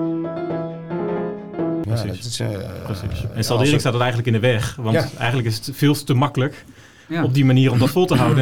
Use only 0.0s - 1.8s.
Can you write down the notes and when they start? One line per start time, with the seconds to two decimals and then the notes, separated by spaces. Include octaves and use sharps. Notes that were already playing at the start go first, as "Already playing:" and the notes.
Already playing: E3 E4
0.24 E4
0.36 F4
0.50 E3 E4
0.90 F3 F4
0.99 G#3 G#4
1.08 F3 F4
1.16 G#3 G#4
1.54 F4
1.59 E3 E4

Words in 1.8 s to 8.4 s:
Ja, Precies. dat is, eh, Precies. ja, En saldering staat het eigenlijk in de weg. Want Ja. eigenlijk is het veel te makkelijk Ja. op die manier om dat vol te houden.